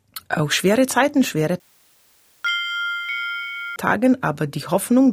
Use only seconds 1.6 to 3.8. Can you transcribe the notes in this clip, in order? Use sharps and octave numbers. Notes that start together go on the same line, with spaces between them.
F6 C7 G7
C#7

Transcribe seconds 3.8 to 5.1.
Tage, aber die Hoffnung,